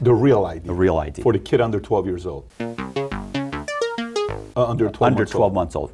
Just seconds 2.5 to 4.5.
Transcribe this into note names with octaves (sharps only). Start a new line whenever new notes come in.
A#2
C2
C#3
G1
C#3
D2
D5
A#4
A#3
G#4
G#1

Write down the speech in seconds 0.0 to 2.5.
The real ID. The real ID. For the kid under 12 years old.